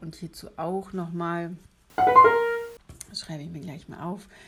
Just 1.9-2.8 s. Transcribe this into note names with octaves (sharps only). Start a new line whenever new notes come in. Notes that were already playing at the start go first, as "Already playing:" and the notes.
F#5
B4
C6
A#4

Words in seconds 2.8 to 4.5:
schreibe ich mir gleich mal auf,